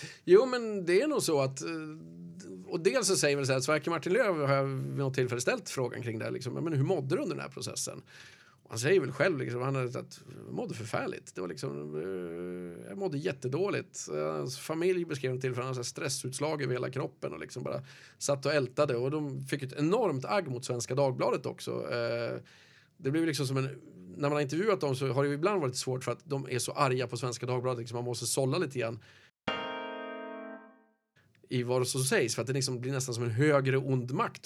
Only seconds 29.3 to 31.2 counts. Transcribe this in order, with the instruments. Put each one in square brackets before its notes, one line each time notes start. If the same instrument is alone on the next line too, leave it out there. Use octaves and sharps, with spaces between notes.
[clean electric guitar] A3 C4 D#4 A#4